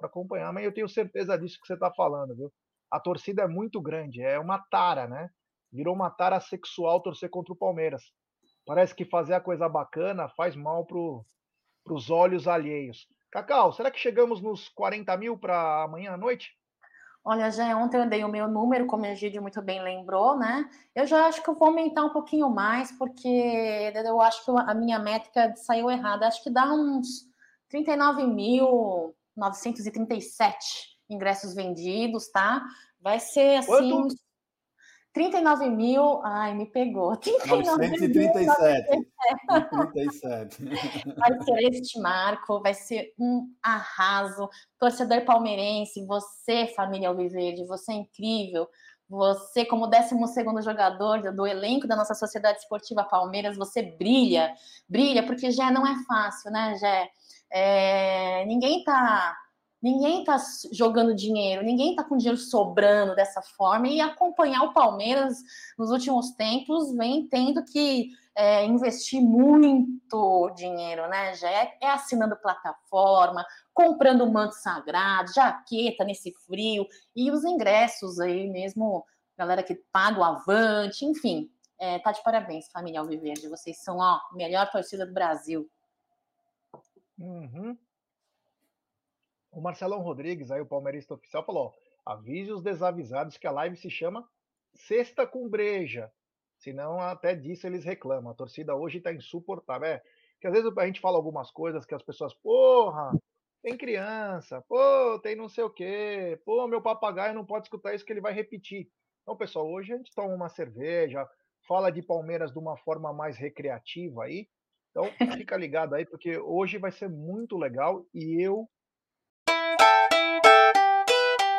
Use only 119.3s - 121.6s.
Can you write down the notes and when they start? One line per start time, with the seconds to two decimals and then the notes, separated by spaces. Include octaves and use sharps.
119.48 E4
119.79 A4 E5 G5
120.11 E4
120.44 A4 E5 G5
120.75 G4
121.08 B4 E5
121.39 G4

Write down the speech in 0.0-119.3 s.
para acompanhar, mas eu tenho certeza disso que você está falando, viu? A torcida é muito grande, é uma tara, né? Virou uma tara sexual torcer contra o Palmeiras. Parece que fazer a coisa bacana faz mal para os olhos alheios. Cacau, será que chegamos nos 40 mil para amanhã à noite? Olha, já ontem eu dei o meu número, como o Egídio muito bem lembrou, né? Eu já acho que eu vou aumentar um pouquinho mais, porque eu acho que a minha métrica saiu errada. Acho que dá uns 39.937 ingressos vendidos, tá? Vai ser assim. Quanto? 39 mil, ai, me pegou. 937. 37. Vai ser este marco, vai ser um arraso. Torcedor palmeirense, você, família Alviverde, você é incrível. Você, como 12 jogador do elenco da nossa Sociedade Esportiva Palmeiras, você brilha, brilha, porque já não é fácil, né, Jé? É, ninguém tá Ninguém está jogando dinheiro, ninguém está com dinheiro sobrando dessa forma. E acompanhar o Palmeiras nos últimos tempos vem tendo que é, investir muito dinheiro, né? Já é, é, assinando plataforma, comprando manto sagrado, jaqueta nesse frio e os ingressos aí mesmo, galera que paga o avante, enfim. É, tá de parabéns, família Alviverde. Vocês são ó, a melhor torcida do Brasil. Uhum. O Marcelão Rodrigues, aí o palmeirista oficial, falou: avise os desavisados que a live se chama Sexta com Breja. Senão, até disso eles reclamam. A torcida hoje está insuportável. É, que às vezes a gente fala algumas coisas que as pessoas, porra, tem criança, pô, tem não sei o quê, pô, meu papagaio não pode escutar isso que ele vai repetir. Então, pessoal, hoje a gente toma uma cerveja, fala de Palmeiras de uma forma mais recreativa aí. Então, fica ligado aí, porque hoje vai ser muito legal e eu